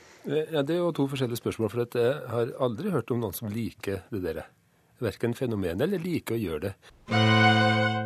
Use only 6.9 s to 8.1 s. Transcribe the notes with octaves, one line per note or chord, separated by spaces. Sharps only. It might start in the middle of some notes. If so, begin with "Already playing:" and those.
A2 C5 F#5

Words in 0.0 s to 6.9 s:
Ja, Det er jo to forskjellige spørsmål. for Jeg har aldri hørt om noen som liker det der. Verken fenomenet eller liker å gjøre det.